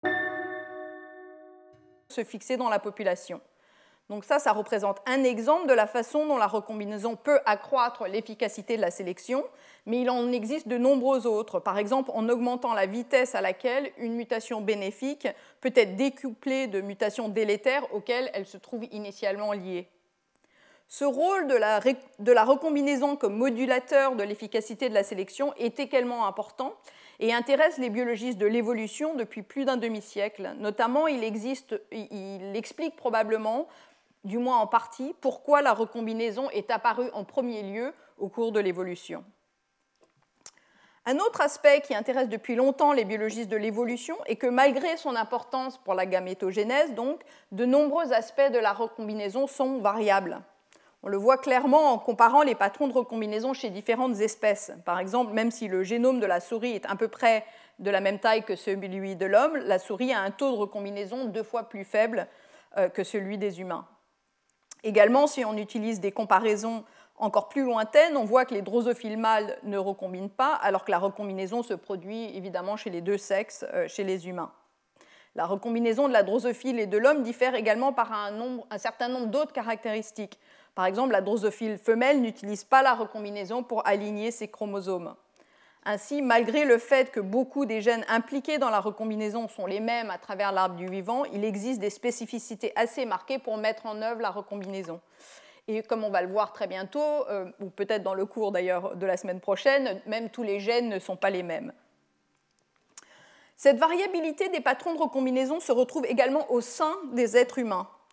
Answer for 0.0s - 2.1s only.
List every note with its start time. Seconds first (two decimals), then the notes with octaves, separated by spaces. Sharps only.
0.03 D#4 F#4 A6 C7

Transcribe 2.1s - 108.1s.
se fixer dans la population. Donc ça, ça représente un exemple de la façon dont la recombinaison peut accroître l'efficacité de la sélection, mais il en existe de nombreux autres, par exemple en augmentant la vitesse à laquelle une mutation bénéfique peut être découplée de mutations délétères auxquelles elle se trouve initialement liée. Ce rôle de la, recombinaison comme modulateur de l'efficacité de la sélection est également important et intéresse les biologistes de l'évolution depuis plus d'un demi-siècle. Notamment, il explique probablement du moins en partie, pourquoi la recombinaison est apparue en premier lieu au cours de l'évolution. Un autre aspect qui intéresse depuis longtemps les biologistes de l'évolution est que malgré son importance pour la gamétogénèse, donc, de nombreux aspects de la recombinaison sont variables. On le voit clairement en comparant les patrons de recombinaison chez différentes espèces. Par exemple, même si le génome de la souris est à peu près de la même taille que celui de l'homme, la souris a un taux de recombinaison deux fois plus faible euh, que celui des humains. Également, si on utilise des comparaisons encore plus lointaines, on voit que les drosophiles mâles ne recombinent pas, alors que la recombinaison se produit évidemment chez les deux sexes, euh, chez les humains. La recombinaison de la drosophile et de l'homme diffère également par un, un certain nombre d'autres caractéristiques. Par exemple, la drosophile femelle n'utilise pas la recombinaison pour aligner ses chromosomes. Ainsi, malgré le fait que beaucoup des gènes impliqués dans la recombinaison sont les mêmes à travers l'arbre du vivant, il existe des spécificités assez marquées pour mettre en œuvre la recombinaison. Et comme on va le voir très bientôt, euh, ou peut-être dans le cours d'ailleurs de la semaine prochaine, même tous les gènes ne sont pas les mêmes. Cette variabilité des patrons de recombinaison se retrouve également au sein des êtres humains.